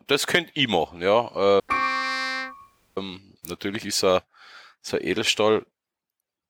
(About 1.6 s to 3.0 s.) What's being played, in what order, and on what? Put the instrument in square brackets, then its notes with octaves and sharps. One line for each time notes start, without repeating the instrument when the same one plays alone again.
[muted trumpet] C4 [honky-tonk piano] C#6 D6 D7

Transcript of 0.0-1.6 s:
Das könnte ich machen, ja.